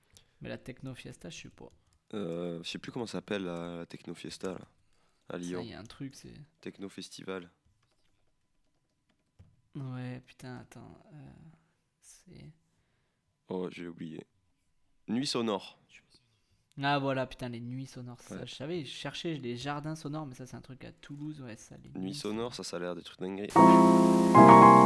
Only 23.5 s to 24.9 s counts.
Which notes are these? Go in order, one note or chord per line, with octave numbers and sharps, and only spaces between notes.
F3 G#3 C4 E4 A#5 C#6
C3 G3 A#3 E4 G#5 C6
A#5 C#6
G#5 C6